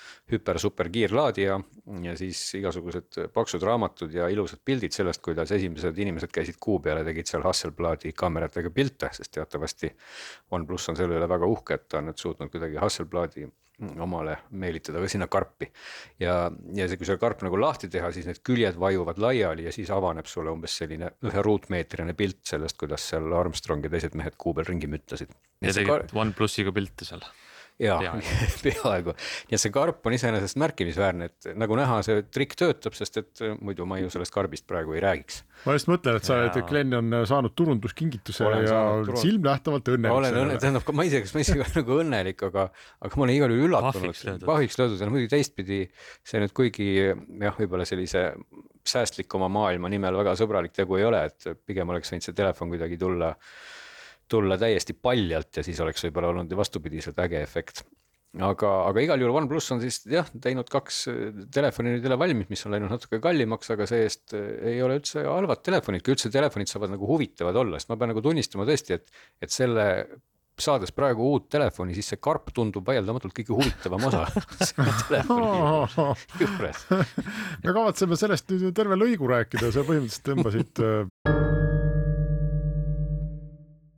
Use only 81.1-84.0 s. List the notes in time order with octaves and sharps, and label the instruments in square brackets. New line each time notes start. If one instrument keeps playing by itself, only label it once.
[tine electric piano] G1 D3 D#3 D5 G#6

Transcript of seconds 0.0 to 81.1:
hüper super kiirlaadija ja siis igasugused paksud raamatud ja ilusad pildid sellest, kuidas esimesed inimesed käisid kuu peal ja tegid seal Hasselbladi kaameratega pilte, sest teatavasti. OnePlus on selle üle väga uhke, et ta on nüüd suutnud kuidagi Hasselbladi omale meelitada ka sinna karpi. ja, ja see, kui see karp nagu lahti teha, siis need küljed vajuvad laiali ja siis avaneb sulle umbes selline ühe ruutmeetrine pilt sellest, kuidas seal Armstrong ja teised mehed kuu peal ringi müttasid. ja tegid OnePlusiga pilte seal jaa, peaaegu, nii et see karp on iseenesest märkimisväärne, et nagu näha, see trikk töötab, sest et äh, muidu ma ju sellest karbist praegu ei räägiks. ma just mõtlen, et sa, et Glen on äh, saanud turunduskingituse olen ja turund... silmnähtavalt õnnelik. olen õnnelik, tähendab, ma ei tea, kas ma isegi olen nagu õnnelik, aga, aga ma olen igal juhul üllatunud, pahiks löödud. Ja muidugi teistpidi see nüüd kuigi jah, võib-olla sellise säästlikuma maailma nimel väga sõbralik tegu ei ole, et pigem oleks võinud see telefon kuidagi tulla tulla täiesti paljalt ja siis oleks võib-olla olnud vastupidiselt äge efekt. aga, aga igal juhul OnePlus on siis jah teinud kaks telefoni nüüd jälle valmis, mis on läinud natuke kallimaks, aga see-eest ei ole üldse halvad telefonid, kui üldse telefonid saavad nagu huvitavad olla, sest ma pean nagu tunnistama tõesti, et. et selle saades praegu uut telefoni, siis see karp tundub vaieldamatult kõige huvitavam osa selle telefoni juures. me kavatseme sellest nüüd ju terve lõigu rääkida, sa põhimõtteliselt tõmbasid